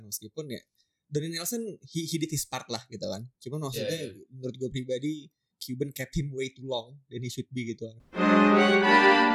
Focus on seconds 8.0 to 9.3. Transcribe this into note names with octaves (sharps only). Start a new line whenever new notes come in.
F#3 G#3 D4 C5 D#5
G4 C#5 F#5
A#3 D4 G4 A5 B5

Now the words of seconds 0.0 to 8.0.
Meskipun ya Donnie Nelson he, he did his part lah gitu kan. Cuman maksudnya menurut gue pribadi Cuban kept him way too long than he should be gitu kan.